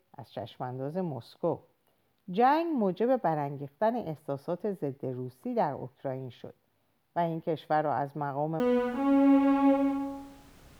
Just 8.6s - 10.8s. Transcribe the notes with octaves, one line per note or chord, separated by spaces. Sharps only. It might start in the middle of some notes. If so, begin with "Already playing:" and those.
Already playing: B3
C#4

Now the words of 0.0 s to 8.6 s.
از چشمانداز مسکو جنگ موجب برانگیختن احساسات ضد روسی در اوکراین شد و این کشور را از مقام